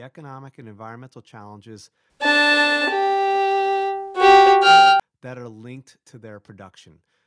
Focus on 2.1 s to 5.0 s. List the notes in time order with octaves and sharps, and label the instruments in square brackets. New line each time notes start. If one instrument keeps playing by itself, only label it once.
[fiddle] D4 A5
G4
F#4 G4
G5 F6